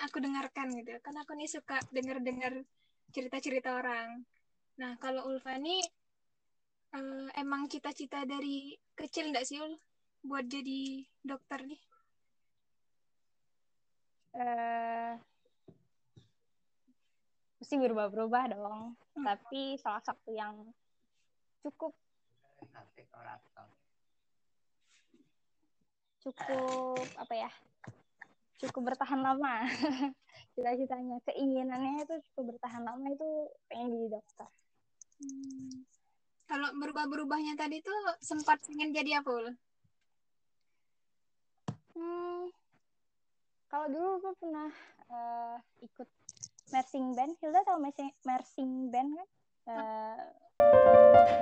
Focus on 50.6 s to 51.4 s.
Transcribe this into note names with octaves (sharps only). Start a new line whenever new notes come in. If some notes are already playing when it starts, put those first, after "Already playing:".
Already playing: D5 F5
C5
F5
D5
F5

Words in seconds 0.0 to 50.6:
aku dengarkan gitu. Karena aku nih suka dengar-dengar cerita-cerita orang. Nah kalau Ulfa nih uh, emang cita-cita dari kecil enggak sih Ul? Buat jadi dokter nih? Uh, mesti berubah-berubah dong. Hmm. tapi salah satu yang cukup cukup apa ya cukup bertahan lama. Cita-citanya keinginannya itu cukup bertahan lama itu pengen jadi dokter. Hmm. Kalau berubah-berubahnya tadi tuh sempat pengen jadi apa ul hmm, kalau dulu gue pernah uh, ikut marching band Hilda tahu marching band kan uh,